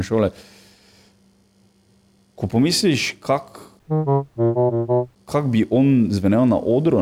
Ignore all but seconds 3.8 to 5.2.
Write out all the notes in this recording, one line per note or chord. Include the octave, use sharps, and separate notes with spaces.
D#3
C#3
A#2
B2
A#2
B2